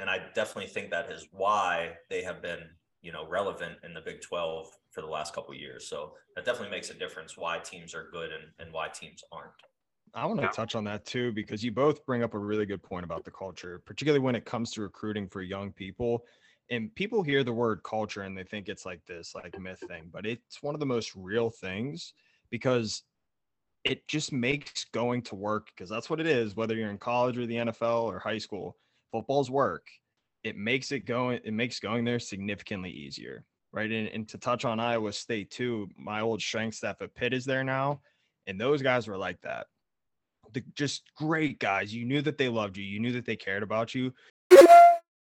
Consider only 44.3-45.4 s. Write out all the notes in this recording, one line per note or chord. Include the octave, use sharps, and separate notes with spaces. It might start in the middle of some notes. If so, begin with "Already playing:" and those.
F#4
C#5
F4
F5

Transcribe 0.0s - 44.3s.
And I definitely think that is why they have been, you know, relevant in the Big 12 for the last couple of years. So that definitely makes a difference why teams are good and, and why teams aren't. I want to Yeah. touch on that too because you both bring up a really good point about the culture, particularly when it comes to recruiting for young people. And people hear the word culture and they think it's like this like myth thing, but it's one of the most real things because it just makes going to work because that's what it is whether you're in college or the NFL or high school, football's work. It makes it going it makes going there significantly easier, right? And, and to touch on Iowa State too, my old strength staff at Pitt is there now, and those guys were like that the just great guys. You knew that they loved you. You knew that they cared about you.